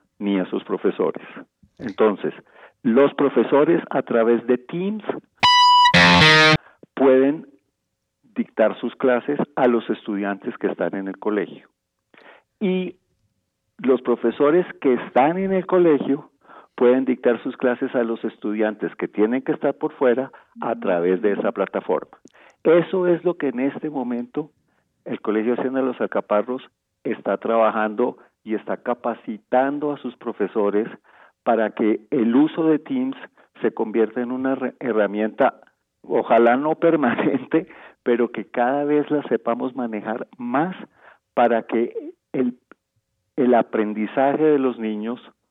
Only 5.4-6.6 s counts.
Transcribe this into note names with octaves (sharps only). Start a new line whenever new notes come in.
B5
F2
D#3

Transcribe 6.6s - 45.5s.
pueden dictar sus clases a los estudiantes que están en el colegio. Y los profesores que están en el colegio pueden dictar sus clases a los estudiantes que tienen que estar por fuera a través de esa plataforma. Eso es lo que en este momento el Colegio Hacienda de los Acaparros está trabajando y está capacitando a sus profesores para que el uso de Teams se convierta en una herramienta, ojalá no permanente, pero que cada vez la sepamos manejar más para que el, el aprendizaje de los niños